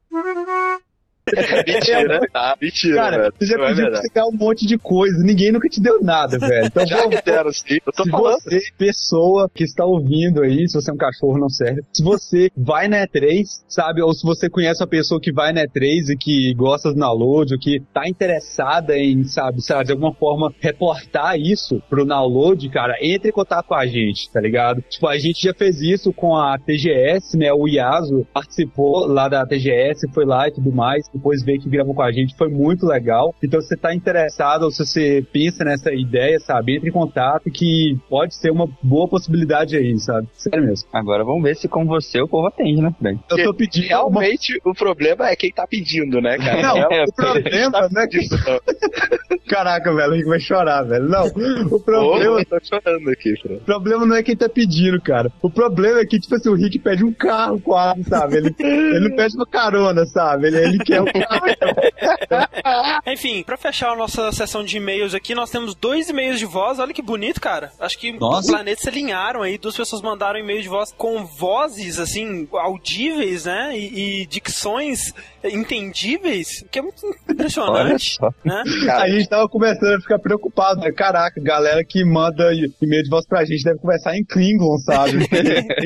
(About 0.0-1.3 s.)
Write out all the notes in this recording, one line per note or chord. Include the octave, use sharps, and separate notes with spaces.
E4
F#4
F4
F#4